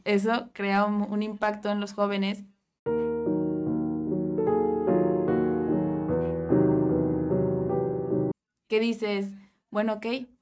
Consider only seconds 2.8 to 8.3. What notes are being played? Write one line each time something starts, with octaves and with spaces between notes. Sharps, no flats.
D#2 A#4
D#3 F#3
D#2
D#3 F#3
A4
D#2 G#4
D#3 F#3 F4
D#2 F#4
D#3 F#3
E2
C3 D#3 F#3
E2
C3 D#3 F#3
E2 G4
C3 D#3 F#3